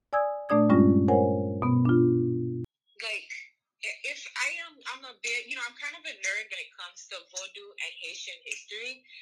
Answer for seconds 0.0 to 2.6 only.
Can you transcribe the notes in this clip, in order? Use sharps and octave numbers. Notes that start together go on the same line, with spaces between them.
D5 G#5 D#6 E6 G#6
A#2 A3 D4 D5 D#6 G#6
G2 G3 G#3 C#4 F4 A#6
A#4 C5 C#5 F#5 G#5
B2 B3
D4 F4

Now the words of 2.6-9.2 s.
like, if I am, I'm a bit, you know, I'm kind of a nerd when it comes to Vodou and Haitian history.